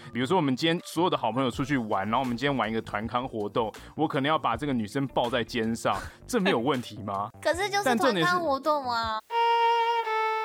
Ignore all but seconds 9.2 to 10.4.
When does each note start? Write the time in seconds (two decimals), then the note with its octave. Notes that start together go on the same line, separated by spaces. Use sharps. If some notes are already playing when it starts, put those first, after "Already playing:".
9.32 A#4
10.06 A4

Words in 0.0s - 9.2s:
比如说，我们今天所有的好朋友出去玩，然后我们今天玩一个团康活动，我可能要把这个女生抱在肩上，这没有问题吗？可是就是团康活动啊。